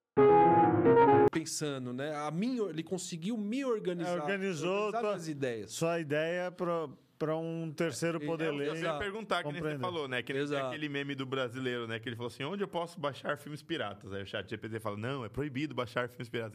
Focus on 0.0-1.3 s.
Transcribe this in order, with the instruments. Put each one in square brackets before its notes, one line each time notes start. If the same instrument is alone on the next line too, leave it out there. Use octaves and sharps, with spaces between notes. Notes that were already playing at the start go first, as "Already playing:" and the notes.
[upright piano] C3 [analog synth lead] G#4
[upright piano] E3
F3
A#2
G#2
A#2
[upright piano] C3 [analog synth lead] A#4
[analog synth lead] A#4
[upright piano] C#3
[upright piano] A#2 [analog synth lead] G#4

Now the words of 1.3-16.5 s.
pensando, né? A minha, ele conseguiu me organizar, É, organizou organizar tua- minhas ideias. Sua ideia pra, pra um terceiro poder É, ler. Eu ia perguntar, que nem você falou, né? Que nem aquele meme do brasileiro, né? Que ele falou assim: onde eu posso baixar filmes piratas? Aí o chat GPT fala: não, é proibido baixar filmes piratas.